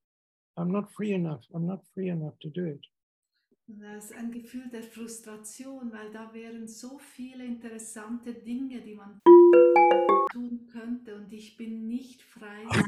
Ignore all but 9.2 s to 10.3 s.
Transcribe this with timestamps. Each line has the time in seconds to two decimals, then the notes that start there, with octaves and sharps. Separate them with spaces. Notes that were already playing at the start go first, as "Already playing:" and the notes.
9.26 F4
9.53 B4
9.76 G#5
9.91 C5
10.09 G4